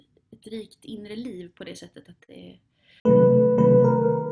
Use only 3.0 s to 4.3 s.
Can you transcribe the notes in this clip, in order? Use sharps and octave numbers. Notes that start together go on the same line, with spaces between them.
C3 D#3 F#3 A3 B4
C3 D#3 F#3 A3 B4
A#4